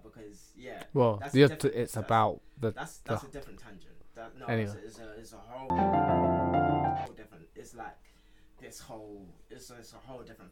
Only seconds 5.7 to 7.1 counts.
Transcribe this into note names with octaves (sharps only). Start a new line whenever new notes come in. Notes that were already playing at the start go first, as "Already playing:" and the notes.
Already playing: F2 A5
G3 G5
D3 F5
F2 E5
F2 E5
F2
D3 F5
D3
G5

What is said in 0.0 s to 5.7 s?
because yeah, Well, That's the it's that's- about the that's that's a different tangent. That no, Anyway. it's, a, it's a it's a whole